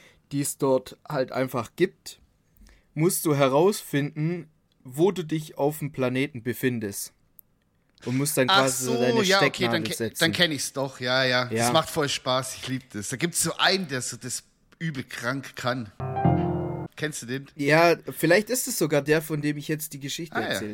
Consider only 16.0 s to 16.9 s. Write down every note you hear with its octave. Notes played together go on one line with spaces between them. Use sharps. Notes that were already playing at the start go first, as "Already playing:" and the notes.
Already playing: G1 C3
G5
F1 F2 D#3 F5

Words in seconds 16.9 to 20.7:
Kennst du den? Ja, vielleicht ist es sogar der, von dem ich jetzt die Geschichte Ah erzähle.